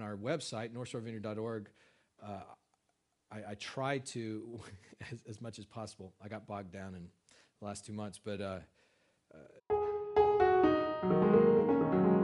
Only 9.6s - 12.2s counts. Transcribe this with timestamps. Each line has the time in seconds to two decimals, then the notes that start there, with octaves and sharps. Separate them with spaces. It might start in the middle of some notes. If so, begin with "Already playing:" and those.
9.70 G#4
10.16 G#4
10.40 F#4
10.63 D#4
11.03 F#3
11.10 D#3
11.22 G#3
11.34 A#3
11.57 A#3
11.69 C#4
11.81 D#3
11.92 F#3
12.03 G#3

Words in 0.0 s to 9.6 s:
our website, northshorevineyard.org. Uh, I, I try to, as, as much as possible. I got bogged down in the last two months. But uh, uh,